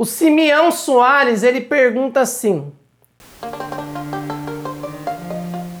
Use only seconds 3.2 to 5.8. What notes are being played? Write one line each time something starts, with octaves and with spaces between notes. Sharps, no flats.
D3 A#3
D4
C4
C4
D4
F4
G4
A4
A#4
C5
D#3 D5
F5
F3
D#5
F4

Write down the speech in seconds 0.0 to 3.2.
O Simeão Soares, ele pergunta assim: